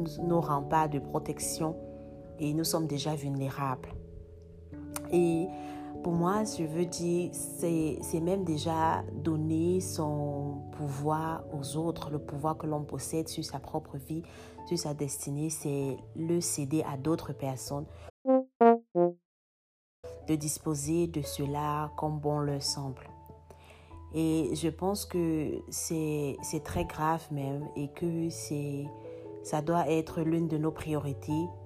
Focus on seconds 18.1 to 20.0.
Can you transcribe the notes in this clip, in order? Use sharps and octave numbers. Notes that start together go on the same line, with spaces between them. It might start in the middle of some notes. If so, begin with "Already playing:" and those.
C4
A#3
F3